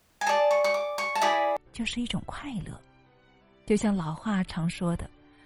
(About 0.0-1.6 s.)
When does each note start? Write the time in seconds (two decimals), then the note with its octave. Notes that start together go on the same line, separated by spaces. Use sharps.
0.21 G#5
0.26 G#4 D5 A5
0.51 C#6
0.64 C#6
0.74 D6
0.98 C#6
1.15 A5
1.22 E4 G#4 D5 B5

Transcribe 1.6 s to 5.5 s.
就是一种快乐，就像老话常说的